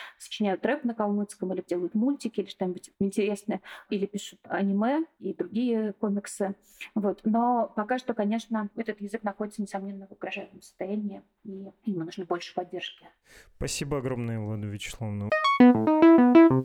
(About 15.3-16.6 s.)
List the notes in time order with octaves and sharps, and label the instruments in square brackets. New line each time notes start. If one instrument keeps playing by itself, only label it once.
[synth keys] D#5
C#6
B3
A2
D#4
E4
B3
E4
C3